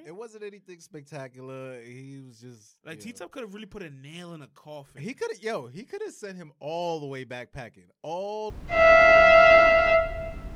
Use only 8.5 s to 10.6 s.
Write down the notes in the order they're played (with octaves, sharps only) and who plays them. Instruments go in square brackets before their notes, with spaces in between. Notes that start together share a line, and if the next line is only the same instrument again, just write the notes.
[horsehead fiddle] E5 F5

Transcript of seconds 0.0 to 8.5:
it wasn't anything spectacular. He was just Like. T Top could have really put a nail in a coffin. He could have, yo, he could have sent him all the way back packing, all